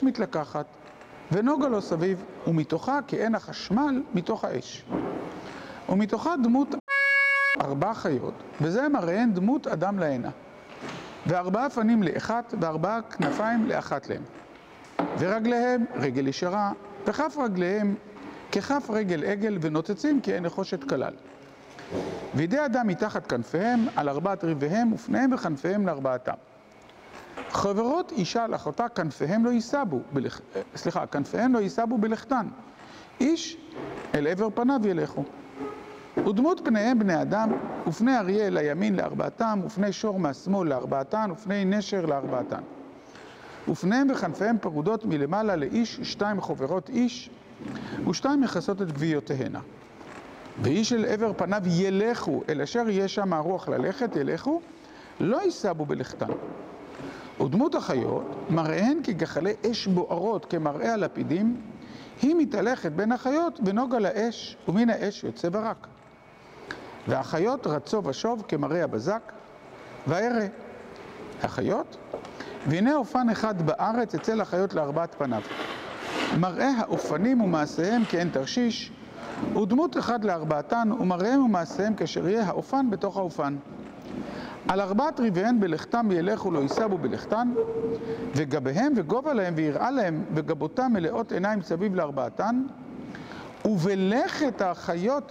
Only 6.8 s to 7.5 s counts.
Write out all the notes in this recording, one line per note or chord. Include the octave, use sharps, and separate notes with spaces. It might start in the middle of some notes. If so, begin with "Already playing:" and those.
C#5